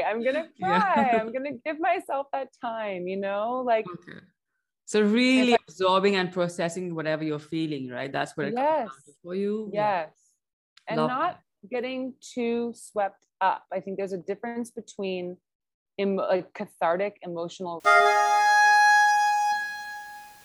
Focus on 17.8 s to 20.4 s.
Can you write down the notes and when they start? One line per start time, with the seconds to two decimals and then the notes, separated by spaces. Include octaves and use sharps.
17.85 G#4 D#5 F5
18.05 G#5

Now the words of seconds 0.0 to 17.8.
I'm gonna cry. Yeah. I'm gonna give myself that time, you know, like okay. So really absorbing and processing whatever you're feeling, right? That's what it yes, for you. Yes. And Love not that. getting too swept up. I think there's a difference between em- like cathartic emotional